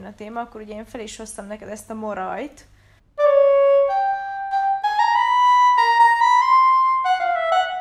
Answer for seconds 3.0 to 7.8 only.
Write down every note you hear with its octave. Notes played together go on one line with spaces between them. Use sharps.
D5
C#5
G5
G5
G#5
A#5
B5
A#5
A#5
B5
C6
F#5
F5
E5
F#5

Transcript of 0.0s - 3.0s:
a téma, akkor ugye én fel is hoztam neked ezt a morajt,